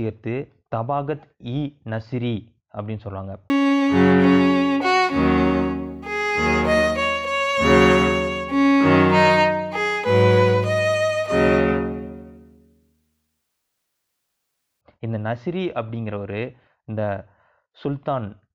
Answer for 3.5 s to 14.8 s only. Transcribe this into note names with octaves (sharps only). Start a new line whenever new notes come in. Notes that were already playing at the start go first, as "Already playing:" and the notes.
Already playing: C#4
F#2 C#3 F#3
C#4
F#4
D#2 D#3 F#3 C#4
G#4
D#2 D#3 F#3
D#5
C#5
C#5
D#2 C#3 F#3
C#4
F#2 D#3 F#3
D#4
G#4
G#2 F#3 B4
D#5
D#2 C#3 F#3 D#5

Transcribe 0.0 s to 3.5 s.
சேர்த்து தபாகத் இ நசிரி அப்படின்னு சொல்கிறாங்க